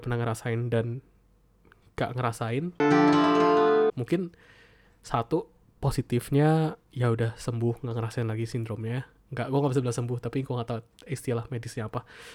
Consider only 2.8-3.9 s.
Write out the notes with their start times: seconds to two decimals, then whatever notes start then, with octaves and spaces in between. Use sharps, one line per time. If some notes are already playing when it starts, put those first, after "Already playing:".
Already playing: D3 D4 F4 A4
2.90 F3 G4
3.08 F3 E4
3.24 E4
3.35 A3
3.40 F4
3.57 B3